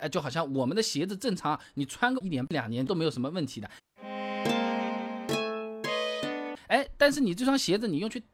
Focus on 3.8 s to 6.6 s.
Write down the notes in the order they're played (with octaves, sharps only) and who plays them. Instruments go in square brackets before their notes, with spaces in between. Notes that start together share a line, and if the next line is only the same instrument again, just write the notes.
[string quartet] G#3 C4
[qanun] A#3 A5
A3 E5 G#5
[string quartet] B4 D#5 [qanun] C#5 C6
[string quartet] B3 [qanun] D4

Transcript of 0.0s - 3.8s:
哎，就好像我们的鞋子正常，你穿个一年两年都没有什么问题的。